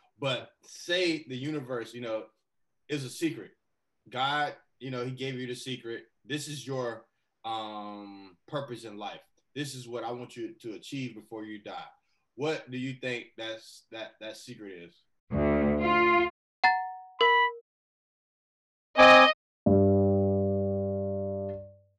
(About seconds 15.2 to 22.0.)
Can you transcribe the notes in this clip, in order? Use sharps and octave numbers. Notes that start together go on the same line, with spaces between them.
D2
F4
F#5 A#5 A6
A#4 B5
C4 D#5 G#5 D6
G2 G3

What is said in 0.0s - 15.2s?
but say the universe, you know, is a secret. God, you know, He gave you the secret. This is your um purpose in life. This is what I want you to achieve before you die. What do you think that's that that secret is